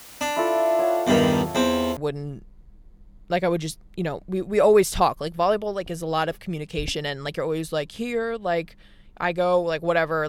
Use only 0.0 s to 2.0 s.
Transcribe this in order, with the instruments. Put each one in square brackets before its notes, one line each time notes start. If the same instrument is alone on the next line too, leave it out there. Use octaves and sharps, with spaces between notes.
[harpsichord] D4
[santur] E4 F4 A4
C#5 F5 F#5
[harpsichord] E2 G2 D#3
E2 C4